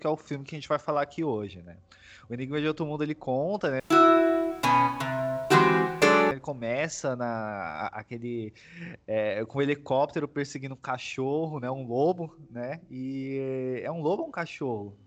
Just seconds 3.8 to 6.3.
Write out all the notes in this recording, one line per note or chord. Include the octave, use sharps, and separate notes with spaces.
E4 F#4
B2 B3 C#4 G#5
C3
E3 G#3 C4 F#4 G4
F#3 G#3 D4 G#4 A4 D5